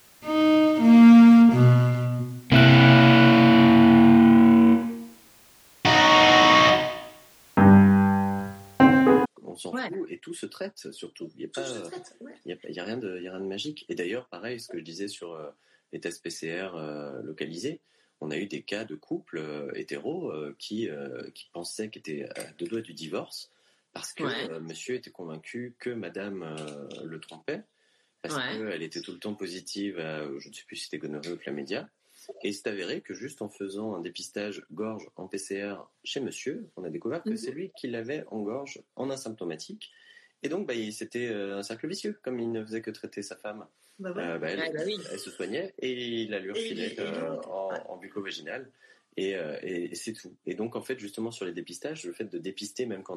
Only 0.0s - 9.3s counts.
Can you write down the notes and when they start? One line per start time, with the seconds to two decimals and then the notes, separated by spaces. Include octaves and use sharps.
0.25 D#4
0.81 A#3
1.53 B2
2.52 C3 A#3 E4 F#6
5.85 D#4 F#4
7.57 G2
8.80 C4
9.07 B3 G#4